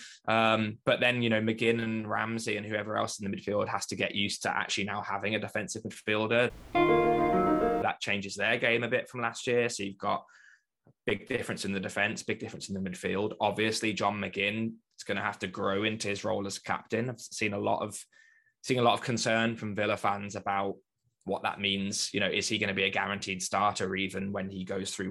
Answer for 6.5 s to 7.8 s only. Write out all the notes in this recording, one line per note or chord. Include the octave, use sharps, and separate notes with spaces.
D#3 F4
A#3
A#3
D#4
F#3
D#4
A#3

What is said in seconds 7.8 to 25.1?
That changes their game a bit from last year. So you've got a big difference in the defense, big difference in the midfield. Obviously, John McGinn is going to have to grow into his role as captain. I've seen a lot of seeing a lot of concern from Villa fans about what that means. You know, is he going to be a guaranteed starter even when he goes through